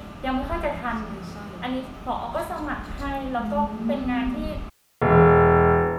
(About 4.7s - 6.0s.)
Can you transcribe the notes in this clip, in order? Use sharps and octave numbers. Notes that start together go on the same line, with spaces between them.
E1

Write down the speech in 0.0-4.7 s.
ยังไม่ค่อยจะทันอันนี้ผอก็สมัครให้แล้วก็เป็นงานที่